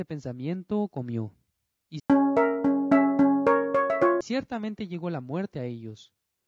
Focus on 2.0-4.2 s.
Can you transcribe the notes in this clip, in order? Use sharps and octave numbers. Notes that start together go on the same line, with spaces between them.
C#4
A#4 E5
C#4
C#4 E5
C#4
A#4 C#5
C#5
E5
F4 C#5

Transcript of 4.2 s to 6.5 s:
ciertamente llegó la muerte a ellos.